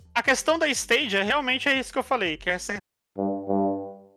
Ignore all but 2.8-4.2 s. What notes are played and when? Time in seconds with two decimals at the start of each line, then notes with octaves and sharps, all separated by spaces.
3.17 G2
3.48 G2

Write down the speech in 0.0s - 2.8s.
A questão da Stadia realmente é isso que eu falei, que é